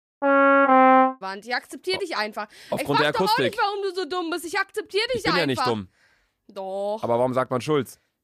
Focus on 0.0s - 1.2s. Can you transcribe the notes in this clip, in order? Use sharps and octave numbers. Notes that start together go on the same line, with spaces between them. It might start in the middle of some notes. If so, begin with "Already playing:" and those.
C#4
C4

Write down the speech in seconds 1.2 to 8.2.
Wand? Ich akzeptiere dich einfach. Aufgrund ich der frag doch auch Akustik. nicht, warum du so dumm bist. Ich akzeptiere dich Ich bin einfach. ja nicht dumm. Doch. Aber warum sagt man Schulz?